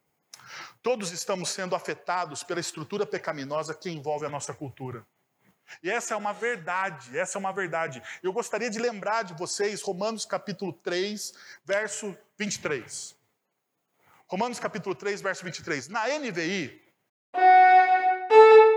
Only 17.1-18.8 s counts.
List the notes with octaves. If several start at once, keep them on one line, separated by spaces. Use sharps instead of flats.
F#4
A4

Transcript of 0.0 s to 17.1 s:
Todos estamos sendo afetados pela estrutura pecaminosa que envolve a nossa cultura. E essa é uma verdade, essa é uma verdade. Eu gostaria de lembrar de vocês Romanos capítulo 3, verso 23. Romanos capítulo 3, verso 23. Na NVI,